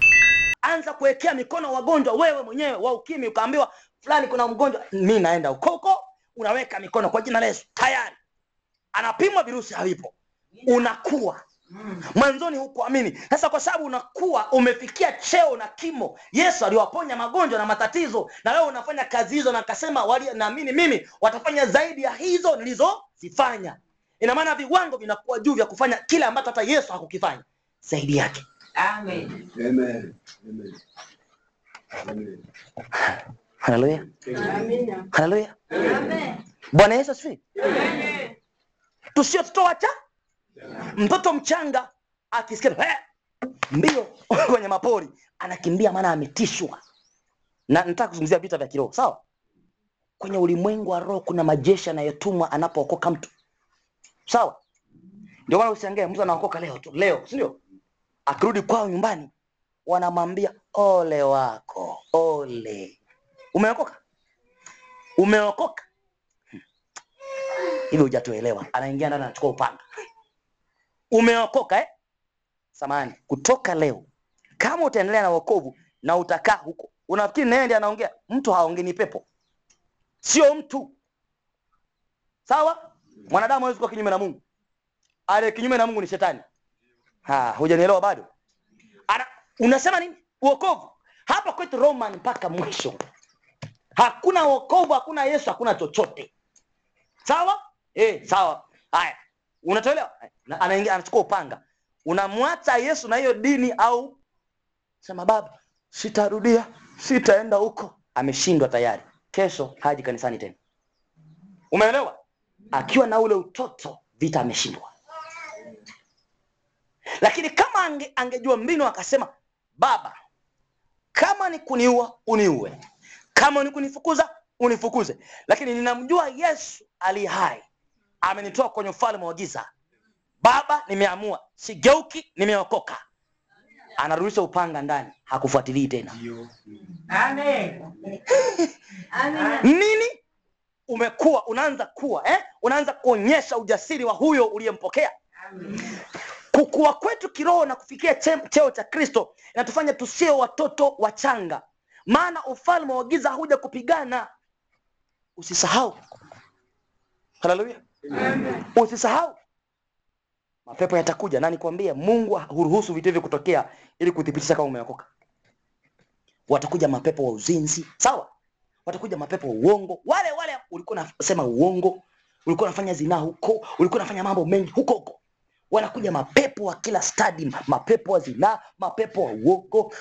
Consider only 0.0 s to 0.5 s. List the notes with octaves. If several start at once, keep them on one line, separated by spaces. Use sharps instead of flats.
E7
B6
G#6